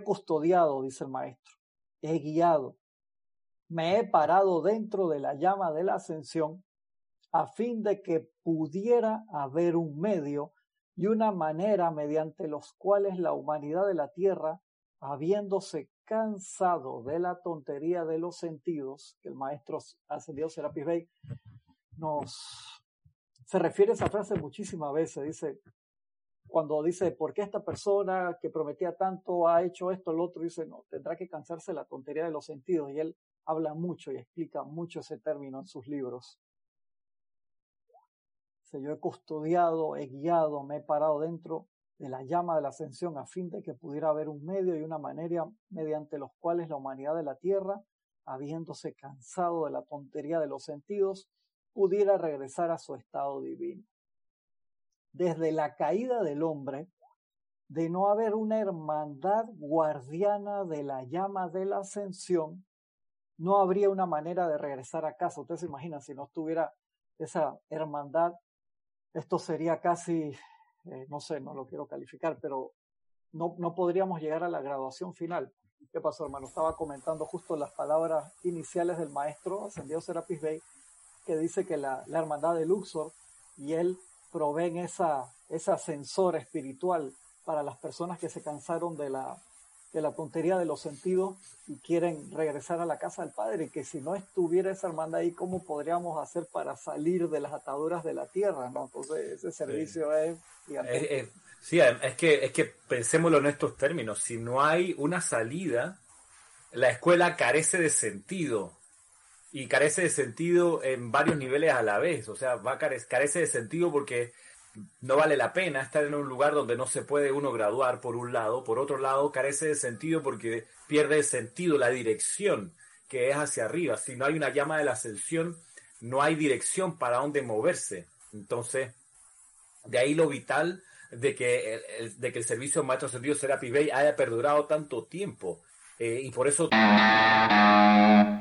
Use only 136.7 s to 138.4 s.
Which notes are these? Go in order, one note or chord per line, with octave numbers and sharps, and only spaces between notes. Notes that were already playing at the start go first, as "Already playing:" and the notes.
A2
G#2
A2
G#2